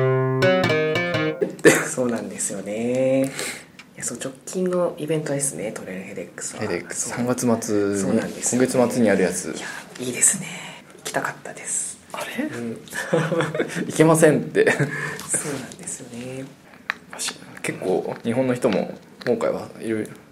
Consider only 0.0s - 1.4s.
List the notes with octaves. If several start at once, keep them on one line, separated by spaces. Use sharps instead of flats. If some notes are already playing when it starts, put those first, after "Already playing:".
Already playing: C3
F#3
F3
D#3
F3
D#3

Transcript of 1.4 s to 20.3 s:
って。そうなんですよねそう直近のイベントですねトレイルヘデックスは。ヘデックス。そう。3月末そうになんですよ今月末にあるやつ。いやいいですね。行きたかったです。あれ？うん。いけませんって。そうなんですよね。結構日本の人も今回はいろいろ